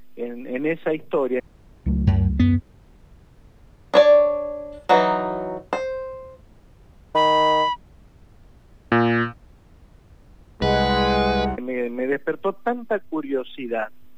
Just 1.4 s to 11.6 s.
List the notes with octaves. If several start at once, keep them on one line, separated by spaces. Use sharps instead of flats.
C#2 F#3 A3
F#2
D1 F#2 B3
D4 C#5 D5
E3 F#3 D#4 F#4
C5
D#3 B5
A#2
C2 G#3 B4 F#5